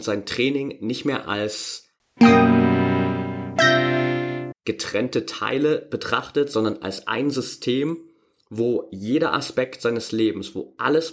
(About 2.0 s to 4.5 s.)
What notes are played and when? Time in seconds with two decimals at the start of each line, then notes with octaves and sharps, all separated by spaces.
2.21 F#2 B2 G3 A#3 G5 D#6
3.59 C3 D4 F4 E5 G6 A#6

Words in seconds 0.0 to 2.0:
sein Training nicht mehr als